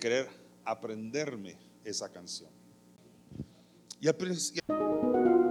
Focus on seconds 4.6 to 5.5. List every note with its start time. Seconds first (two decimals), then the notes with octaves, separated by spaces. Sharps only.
4.69 G#3 D#4 F#4 D#5
4.80 G#4
4.92 A#4
5.03 B3 B4
5.14 F#4 F#5
5.25 F4 F5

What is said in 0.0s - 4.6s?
querer aprenderme esa canción. Y